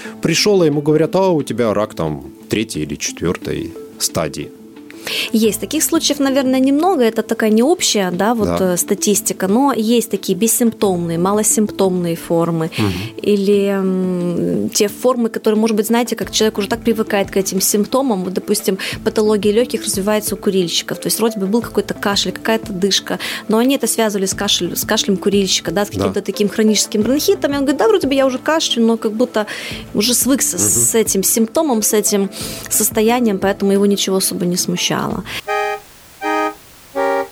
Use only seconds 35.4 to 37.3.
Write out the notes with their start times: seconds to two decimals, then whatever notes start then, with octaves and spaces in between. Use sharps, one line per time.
35.48 G#4 D#5 G5
36.21 D#4 G#4 D#5 G5
36.95 C#4 G4 A#4